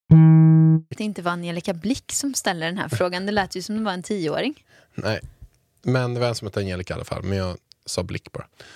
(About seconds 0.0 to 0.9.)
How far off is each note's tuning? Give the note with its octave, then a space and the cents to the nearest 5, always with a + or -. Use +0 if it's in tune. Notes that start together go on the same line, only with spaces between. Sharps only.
D#3 +45